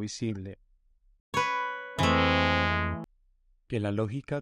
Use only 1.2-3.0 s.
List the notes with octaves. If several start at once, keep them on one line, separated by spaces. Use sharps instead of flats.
B4 C#5
F2 E3 G#3 A3 C4